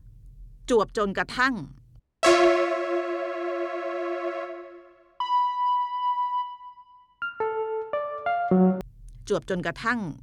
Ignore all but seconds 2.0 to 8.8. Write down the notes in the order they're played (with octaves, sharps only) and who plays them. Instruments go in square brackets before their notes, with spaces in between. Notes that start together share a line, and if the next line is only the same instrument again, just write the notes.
[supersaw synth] F4 C#5 E5
[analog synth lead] B5
[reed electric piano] F6
A4
D5
F5
F#3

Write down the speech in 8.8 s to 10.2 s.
จวบจนกระทั่ง